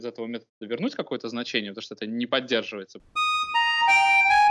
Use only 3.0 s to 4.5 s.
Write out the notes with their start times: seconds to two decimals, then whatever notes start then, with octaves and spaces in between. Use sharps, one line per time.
3.16 D#6
3.54 A#5
3.88 G5
4.30 G#5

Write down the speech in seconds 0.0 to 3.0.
этого метода вернуть какое-то значение, потому что это не поддерживается,